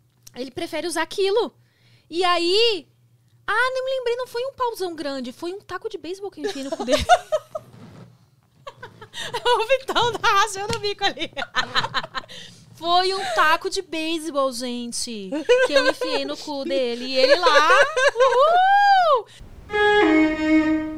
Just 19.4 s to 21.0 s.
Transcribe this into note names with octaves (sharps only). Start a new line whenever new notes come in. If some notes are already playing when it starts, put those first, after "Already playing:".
G#4
D#4
D#4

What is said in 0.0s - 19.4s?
Ele prefere usar aquilo. E aí. Ah, não me lembrei, não foi um pauzão grande, foi um taco de beisebol que eu enfiei no cu dele. o Vitão tá rachando o bico ali. Foi um taco de beisebol, gente. Que eu enfiei no cu dele. E ele lá. Uhul!